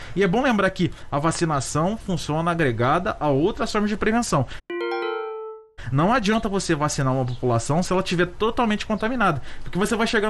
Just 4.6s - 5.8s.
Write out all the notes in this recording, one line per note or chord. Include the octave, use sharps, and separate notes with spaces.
F4
A#4
G5
A4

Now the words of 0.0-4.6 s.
E é bom lembrar que a vacinação funciona agregada a outras formas de prevenção.